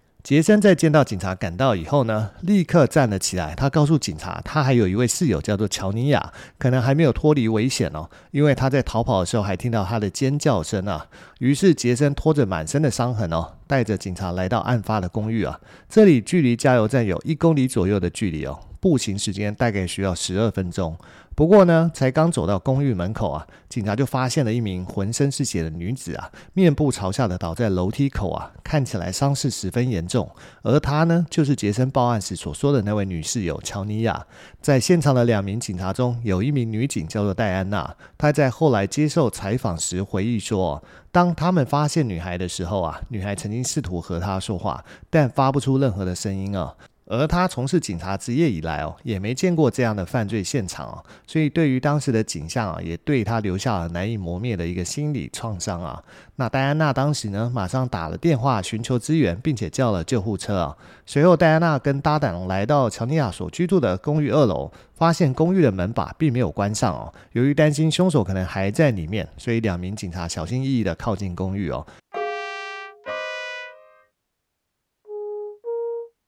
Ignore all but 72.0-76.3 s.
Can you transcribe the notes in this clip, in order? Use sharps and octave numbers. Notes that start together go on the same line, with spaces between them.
G4 G#4 F5
B4 C5 D#5 D6
G#4
A#4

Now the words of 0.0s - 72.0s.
杰森在见到警察赶到以后呢，立刻站了起来。他告诉警察，他还有一位室友叫做乔尼亚，可能还没有脱离危险哦，因为他在逃跑的时候还听到他的尖叫声啊。于是杰森拖着满身的伤痕哦，带着警察来到案发的公寓啊。这里距离加油站有一公里左右的距离哦。步行时间大概需要十二分钟。不过呢，才刚走到公寓门口啊，警察就发现了一名浑身是血的女子啊，面部朝下的倒在楼梯口啊，看起来伤势十分严重。而她呢，就是杰森报案时所说的那位女室友乔尼亚。在现场的两名警察中，有一名女警叫做戴安娜。她在后来接受采访时回忆说，当他们发现女孩的时候啊，女孩曾经试图和她说话，但发不出任何的声音啊。而他从事警察职业以来哦，也没见过这样的犯罪现场哦，所以对于当时的景象啊，也对他留下了难以磨灭的一个心理创伤啊。那戴安娜当时呢，马上打了电话寻求支援，并且叫了救护车啊。随后，戴安娜跟搭档来到乔尼亚所居住的公寓二楼。发现公寓的门把并没有关上哦，由于担心凶手可能还在里面，所以两名警察小心翼翼地靠近公寓哦。